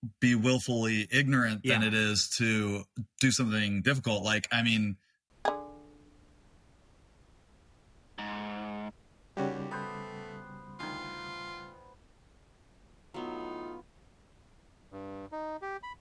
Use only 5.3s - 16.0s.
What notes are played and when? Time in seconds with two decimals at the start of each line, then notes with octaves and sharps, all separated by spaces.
5.45 D3 G#4
8.18 G#2
9.37 D#2 C#3 G3 C#4 F#4 G4
9.71 A3 B3 C5
10.80 D2 D#3 F4
13.14 A2 F#3 B3 D#4 F4
14.92 G2
15.32 D#4
15.62 G4
15.83 B5